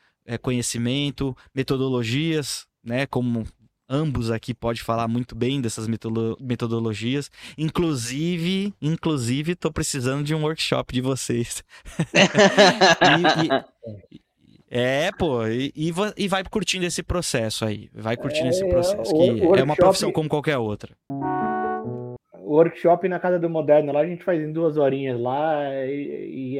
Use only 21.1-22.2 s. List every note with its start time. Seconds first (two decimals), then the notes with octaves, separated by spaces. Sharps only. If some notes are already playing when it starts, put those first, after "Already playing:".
Already playing: C#3
21.21 D#4 F#4
21.41 A3
21.63 A4
21.84 B2